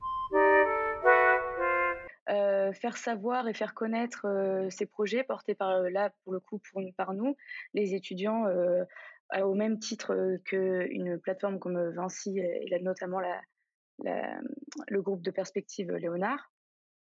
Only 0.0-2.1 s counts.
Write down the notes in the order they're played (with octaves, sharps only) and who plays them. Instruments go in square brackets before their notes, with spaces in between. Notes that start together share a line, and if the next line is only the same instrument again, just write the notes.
[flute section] C6
D#4 G4 D5
A4
F#4 A4 B4 E5
F4 C5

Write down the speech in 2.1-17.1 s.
euh, faire savoir et faire connaître euh, ces projets portés par là pour le coup par nous, les étudiants, euh, au même titre qu'une plateforme comme Vinci et là, notamment le groupe de perspective Léonard.